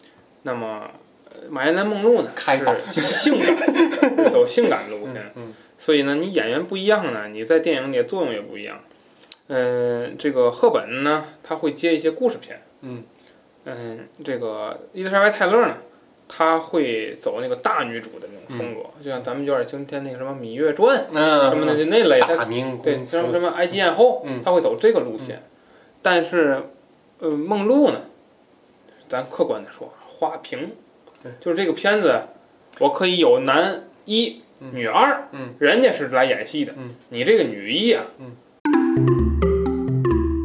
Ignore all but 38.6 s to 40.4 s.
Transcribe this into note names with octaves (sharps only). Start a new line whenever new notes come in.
D4
C4 E4
C3
F4
D2
F3 G4
C4
C3
F4
D2 E4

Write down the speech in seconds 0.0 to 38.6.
那么呃马伊琍梦露呢，开放是性感，是走性感路线，嗯所以呢，你演员不一样呢，你在电影里的作用也不一样。嗯、这个赫本呢，他会接一些故事片。嗯嗯，这个伊丽莎白泰勒呢，她会走那个大女主的那种风格，就像咱们有点今天那个什么《芈月传》嗯，什么的那类，她大明对什么什么埃及艳后，嗯。她会走这个路线。但是，呃，梦露呢，咱客观的说，花瓶，就是这个片子，我可以有男一、嗯。女二，嗯，人家是来演戏的，嗯，你这个女一啊，嗯，